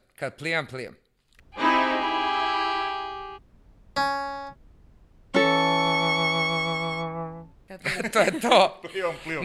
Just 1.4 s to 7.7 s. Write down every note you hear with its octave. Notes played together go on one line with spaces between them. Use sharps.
C4 D#4 E4 G4 G#4
E4
C#4
E3 C#4 A4 C#6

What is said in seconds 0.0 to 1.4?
Kad plivam, plivam.